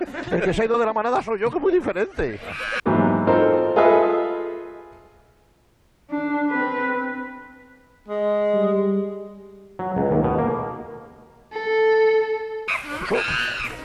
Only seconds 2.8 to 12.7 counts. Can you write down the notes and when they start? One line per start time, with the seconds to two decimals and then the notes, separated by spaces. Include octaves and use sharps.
2.86 G#2 E3 F#3 A#3 B3 G4
3.27 C4 D#4 F4 A4 A#4 C5
3.76 F4 G#4 A4 B4 D#5 E5
6.10 D4
6.49 C4 B4
8.08 G#3
8.54 G3
9.79 F#3
9.96 C#2
10.11 D#2
10.24 B2
10.38 A#3
11.52 A4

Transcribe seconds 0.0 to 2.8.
El que se ha ido de la manada soy yo, que es muy diferente.